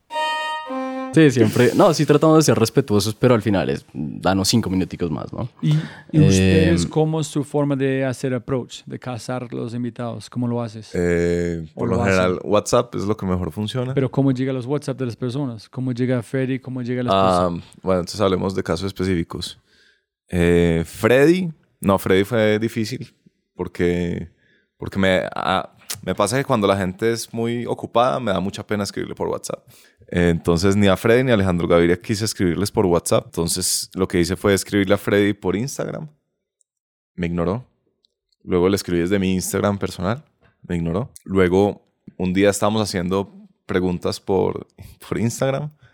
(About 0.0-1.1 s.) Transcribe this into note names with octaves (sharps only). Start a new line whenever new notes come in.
D#5 A#5
C4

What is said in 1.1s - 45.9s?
Sí, siempre. No, sí tratamos de ser respetuosos, pero al final es danos cinco minuticos más, ¿no? ¿Y, y Eh, ustedes cómo es su forma de hacer approach, de cazar los invitados? ¿Cómo lo haces? Eh, por lo lo general, WhatsApp es lo que mejor funciona. Pero ¿cómo llega a los WhatsApp de las personas? ¿Cómo llega a Freddy? ¿Cómo llega a las Ah, personas? bueno, entonces hablemos de casos específicos. Eh, Freddy, no, Freddy fue difícil porque, porque me, ah, me pasa que cuando la gente es muy ocupada me da mucha pena escribirle por WhatsApp. Eh, entonces ni a Freddy ni a Alejandro Gaviria quise escribirles por WhatsApp. Entonces lo que hice fue escribirle a Freddy por Instagram. Me ignoró. Luego le escribí desde mi Instagram personal. Me ignoró. Luego un día estábamos haciendo preguntas por, por Instagram,